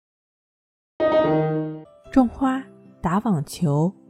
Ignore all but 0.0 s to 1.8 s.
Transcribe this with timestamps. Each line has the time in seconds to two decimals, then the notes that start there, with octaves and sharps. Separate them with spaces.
1.00 D#4
1.12 D#4
1.24 D#3